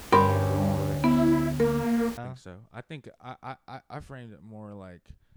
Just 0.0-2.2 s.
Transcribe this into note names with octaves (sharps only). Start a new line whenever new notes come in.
D2 G2 C#4 G4 A#4 B5 C6
B3 E4
A#3 A#4